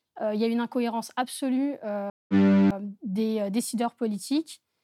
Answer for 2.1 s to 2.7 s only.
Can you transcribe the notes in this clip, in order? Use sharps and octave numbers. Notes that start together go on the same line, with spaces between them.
G2 G3 D4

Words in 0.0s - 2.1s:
il y a une incohérence absolue